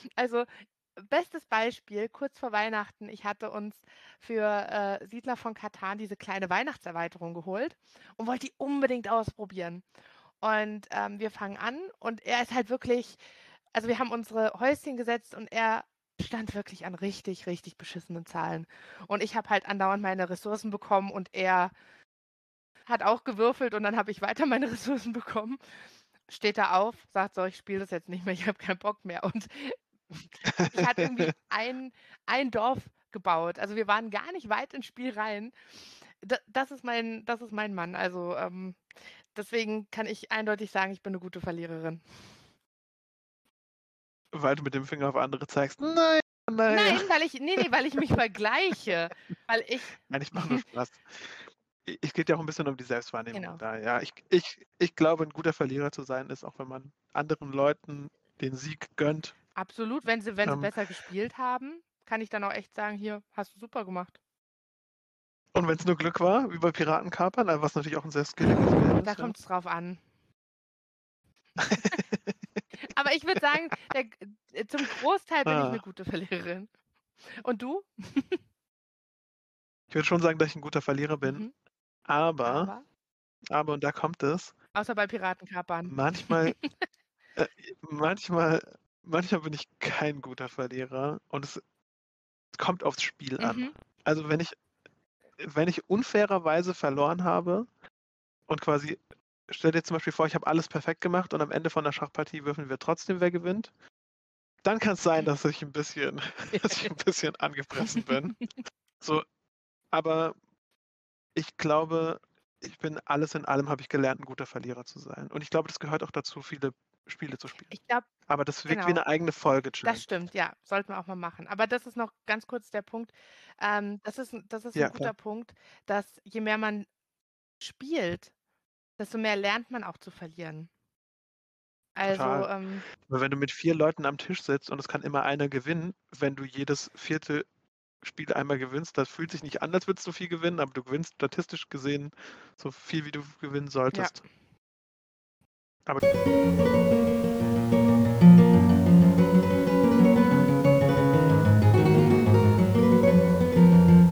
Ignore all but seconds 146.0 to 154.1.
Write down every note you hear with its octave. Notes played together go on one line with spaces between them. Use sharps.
C#5
B4
C#4 A#4
F2
A#3 C#5
B4
F2 C#5
A#3
A#3
A#3
A#2
A#2
A#3 C#5
A#2
A#2
F3
A#3
F#2
F#2
F3
F#2
F#3 B4
F#3
B4
C#4
C#4 B4
A#3
B4
F#3
C#5
B3 B4
C#3
C#3
C#3 C#5
C#3
B4
C#3
D#3
G#2
G#2
G#2 G#4
F#4
D#3
F#4
A#3 F4
G#2 F#4
G#2
A#4
G#2
F#3
A#3 A#4
B4
F#3
C#5
F2 B4
F2
B3
B4
F3 A#4
F2
F3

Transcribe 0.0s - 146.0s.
Also, bestes Beispiel, kurz vor Weihnachten, ich hatte uns für äh, Siedler von Katan diese kleine Weihnachtserweiterung geholt und wollte die unbedingt ausprobieren. Und ähm, wir fangen an und er ist halt wirklich, also wir haben unsere Häuschen gesetzt und er stand wirklich an richtig, richtig beschissenen Zahlen. Und ich habe halt andauernd meine Ressourcen bekommen und er hat auch gewürfelt und dann habe ich weiter meine Ressourcen bekommen. Steht da auf, sagt so, ich spiele das jetzt nicht mehr, ich habe keinen Bock mehr. Und ich hatte irgendwie ein, ein Dorf gebaut. Also wir waren gar nicht weit ins Spiel rein. Das, das ist, mein, das ist mein Mann. Also ähm, deswegen kann ich eindeutig sagen, ich bin eine gute Verliererin. Weil du mit dem Finger auf andere zeigst. Nein, nein. Nein, weil ich, nee, nee, weil ich mich vergleiche. Weil ich. Nein, ich mache nur Spaß. Es geht ja auch ein bisschen um die Selbstwahrnehmung genau. da. Ja, ich, ich, ich glaube, ein guter Verlierer zu sein ist, auch wenn man anderen Leuten den Sieg gönnt. Absolut, wenn sie, wenn ähm, sie besser gespielt haben, kann ich dann auch echt sagen, hier, hast du super gemacht. Und wenn es nur Glück war, wie bei Piratenkapern, was natürlich auch ein sehr skilliges Spiel ist. Da kommt es ja. drauf an. Aber ich würde sagen, der, zum Großteil bin ah. ich eine gute Verliererin. Und du? ich würde schon sagen, dass ich ein guter Verlierer bin. Mhm. Aber, aber, aber, und da kommt es. Außer bei Piratenkapern. Manchmal, äh, manchmal, manchmal bin ich kein guter Verlierer und es, kommt aufs Spiel an. Mhm. Also wenn ich, wenn ich unfairerweise verloren habe und quasi, stell dir zum Beispiel vor, ich habe alles perfekt gemacht und am Ende von der Schachpartie würfeln wir trotzdem, wer gewinnt. Dann kann es sein, dass ich ein bisschen, dass ich ein bisschen angepressen bin. So, aber ich glaube, ich bin alles in allem, habe ich gelernt, ein guter Verlierer zu sein. Und ich glaube, das gehört auch dazu, viele Spiele zu spielen. Ich glaube. Aber das wirkt genau. wie eine eigene Folge. Jane. Das stimmt, ja. Sollten wir auch mal machen. Aber das ist noch ganz kurz der Punkt. Ähm, das ist, das ist ja, ein guter klar. Punkt, dass je mehr man spielt, desto mehr lernt man auch zu verlieren. Also, ähm, wenn du mit vier Leuten am Tisch sitzt und es kann immer einer gewinnen, wenn du jedes vierte Spiel einmal gewinnst, das fühlt sich nicht an, als würdest du viel gewinnen, aber du gewinnst statistisch gesehen so viel, wie du gewinnen solltest. Ja. Aber